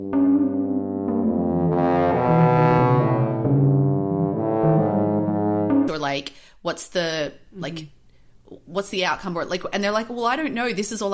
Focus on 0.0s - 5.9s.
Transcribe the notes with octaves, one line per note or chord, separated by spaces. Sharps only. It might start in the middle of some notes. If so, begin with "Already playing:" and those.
Already playing: G2
C#4
D4
C4
C#4
C4
B3
A#3
A#3
F2 A3
F3
E3
F2 D#3
D3
D#3
B2 F3
E3
D#3
D#3
D#3
C3
C#3
A2 C3
B2
C3
G2 C#3
F3
E3
D#3
A2 D3
D#3
G#2 G#3
G3
F3
G#2
C#4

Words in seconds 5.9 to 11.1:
Or like, what's the mm-hmm. like what's the outcome or like and they're like, Well, I don't know, this is all